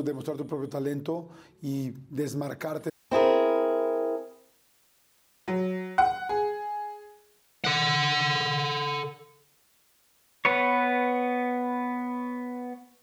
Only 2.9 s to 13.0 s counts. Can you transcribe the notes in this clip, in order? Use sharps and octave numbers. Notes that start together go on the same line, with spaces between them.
C4 E4 G#4 A#4
F#3
F#5
G#4
A4 F#5
B3 B4 C#5